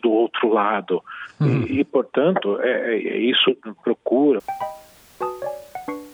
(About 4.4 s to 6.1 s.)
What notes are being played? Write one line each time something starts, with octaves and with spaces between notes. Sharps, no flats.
G5
D#5 G5 B5
F#4 B4 G#5 A5 D#6
C#5 D5 G#5
F#5
D4 B4 C#6 C7 C#7